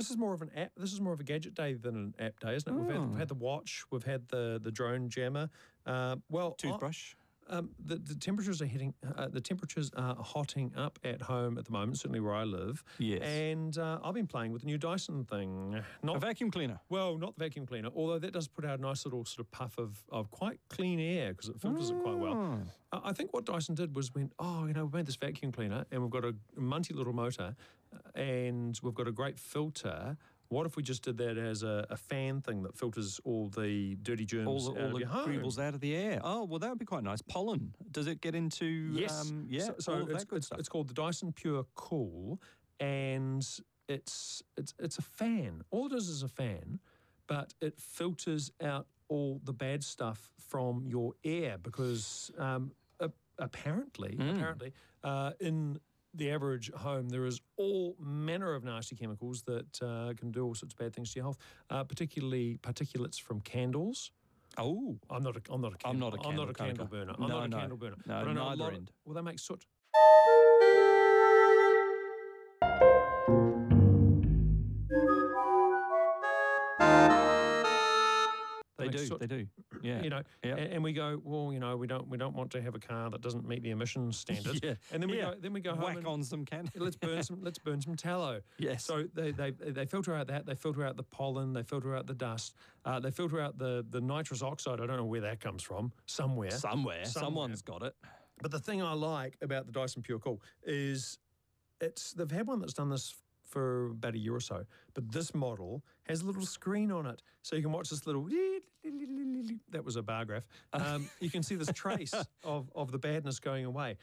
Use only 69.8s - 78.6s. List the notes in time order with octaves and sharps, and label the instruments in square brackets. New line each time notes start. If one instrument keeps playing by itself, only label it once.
[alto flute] D#5 [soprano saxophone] A5
[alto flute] A#4
[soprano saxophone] G4
[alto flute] A4
[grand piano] F5
C5
A#2
[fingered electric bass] D2 G2 A#3
G#1
[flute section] D4 D#4 C5 G#6
F#4 D#6 G#6
C5
F#4 G5 B5
F#6
E5 C#6
[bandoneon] G#4 C#5
D#2 G#3 D#4 F4 F5 A5
A#3 D#5 E6
A4 D#6 F6